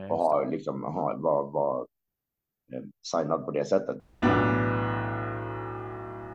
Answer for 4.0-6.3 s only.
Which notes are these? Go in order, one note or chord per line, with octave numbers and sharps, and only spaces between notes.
B1 A2 E3 B3 D4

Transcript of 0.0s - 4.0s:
att ha liksom ha, vara var, eh, signad på det sättet